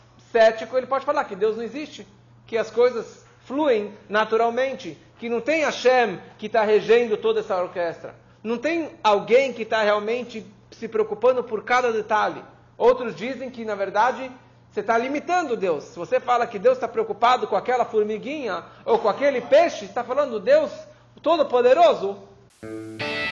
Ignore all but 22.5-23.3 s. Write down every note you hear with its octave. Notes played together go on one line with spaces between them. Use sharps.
A2
A3 B3 D4 E5 G5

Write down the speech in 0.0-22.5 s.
cético, ele pode falar que Deus não existe, que as coisas fluem naturalmente, que não tem Hashem que está regendo toda essa orquestra. Não tem alguém que está realmente se preocupando por cada detalhe. Outros dizem que, na verdade, você está limitando Deus. Se você fala que Deus está preocupado com aquela formiguinha ou com aquele peixe, está falando Deus Todo-Poderoso.